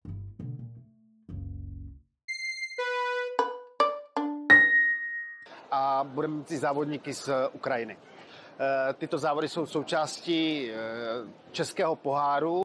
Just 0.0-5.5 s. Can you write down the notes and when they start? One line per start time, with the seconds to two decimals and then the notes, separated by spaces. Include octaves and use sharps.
0.05 G1 E4
0.39 B2 D3
0.59 A#2
0.77 A3
1.29 F#1 C#2
2.28 C7
2.78 B4
3.39 B4
3.80 D5
4.16 D4
4.50 A#6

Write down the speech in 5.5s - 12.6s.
a budeme mít i závodníky z Ukrajiny. Eh, tyto závody jsou součástí eh, českého poháru.